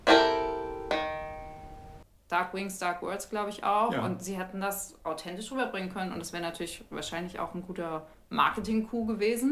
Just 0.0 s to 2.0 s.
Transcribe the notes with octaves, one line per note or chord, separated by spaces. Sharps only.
C4 E4 G4 A4 A#4
D#3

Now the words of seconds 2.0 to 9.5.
Dark Wings, Dark Words, glaube ich auch. Ja. Und sie hätten das authentisch rüberbringen können und es wäre natürlich wahrscheinlich auch ein guter Marketing-Coup gewesen.